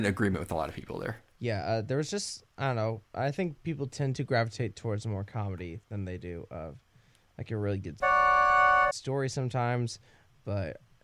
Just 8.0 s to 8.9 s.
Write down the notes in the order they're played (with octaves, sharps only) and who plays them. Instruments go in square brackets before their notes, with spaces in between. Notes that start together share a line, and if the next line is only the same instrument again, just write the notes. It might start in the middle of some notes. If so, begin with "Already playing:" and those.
[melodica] C#5 D5 F#5